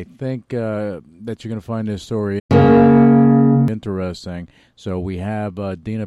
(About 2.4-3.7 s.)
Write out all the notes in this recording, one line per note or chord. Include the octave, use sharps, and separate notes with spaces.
C#3 A#3